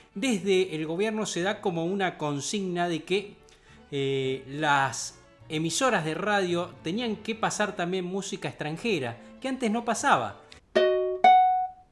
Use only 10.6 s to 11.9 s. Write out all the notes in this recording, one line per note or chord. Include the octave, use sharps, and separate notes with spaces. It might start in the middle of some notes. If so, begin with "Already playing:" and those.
F#4 D#5
F#5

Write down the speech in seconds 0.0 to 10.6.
desde el gobierno se da como una consigna de que eh, las emisoras de radio tenían que pasar también música extranjera, que antes no pasaba.